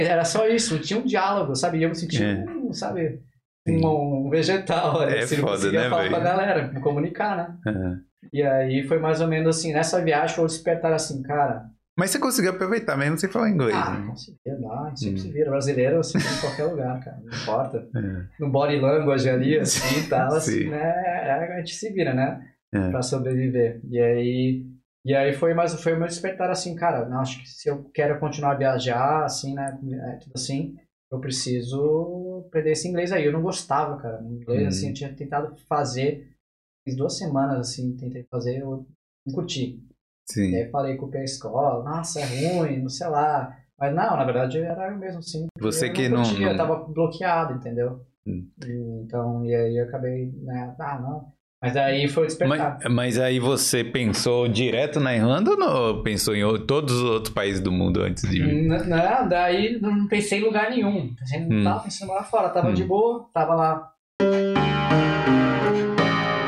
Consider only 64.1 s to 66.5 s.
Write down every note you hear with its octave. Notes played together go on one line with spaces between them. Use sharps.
G3
D2
D#3
C3
G#3
A1